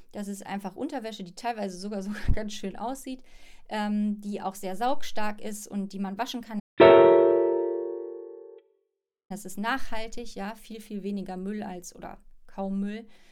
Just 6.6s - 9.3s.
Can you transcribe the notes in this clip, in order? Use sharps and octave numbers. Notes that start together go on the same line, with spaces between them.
F4 G4 A4 A#4 C#5 E5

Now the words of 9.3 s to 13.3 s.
Es ist nachhaltig, ja, viel, viel weniger Müll als oder kaum Müll